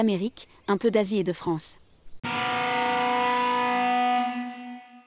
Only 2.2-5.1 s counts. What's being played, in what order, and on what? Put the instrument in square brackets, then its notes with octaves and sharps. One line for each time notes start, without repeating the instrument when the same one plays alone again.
[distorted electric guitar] B3 A#4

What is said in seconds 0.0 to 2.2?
Amériques, un peu d'Asie et de France.